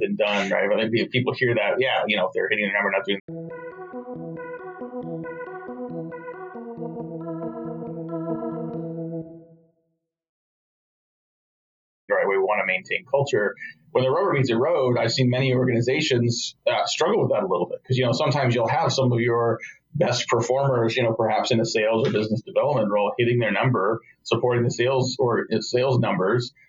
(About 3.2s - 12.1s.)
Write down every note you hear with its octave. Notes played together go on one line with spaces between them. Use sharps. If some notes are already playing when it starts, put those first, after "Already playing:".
E3
B4
F#4
B3
E3
B4
F#4
B3
E3
B4
F#4
B3
E3
B4
F#4
A#3
E3
E3
E4
A#3
E3
E3
E4
A#3
E3
E3